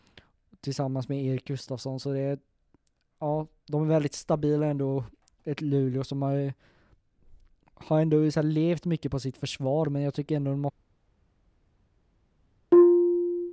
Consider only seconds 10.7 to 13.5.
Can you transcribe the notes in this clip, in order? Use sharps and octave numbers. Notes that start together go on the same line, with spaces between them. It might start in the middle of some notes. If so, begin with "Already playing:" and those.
F4